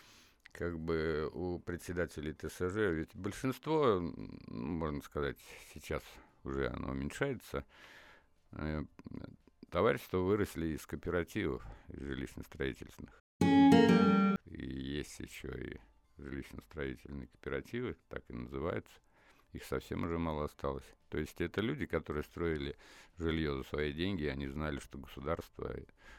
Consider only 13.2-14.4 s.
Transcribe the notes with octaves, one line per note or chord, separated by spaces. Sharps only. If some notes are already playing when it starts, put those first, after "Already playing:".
C#4
A#3
G3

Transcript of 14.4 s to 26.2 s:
И есть еще и жилищно-строительные кооперативы, так и называются. Их совсем уже мало осталось. То есть это люди, которые строили жилье за свои деньги, они знали, что государство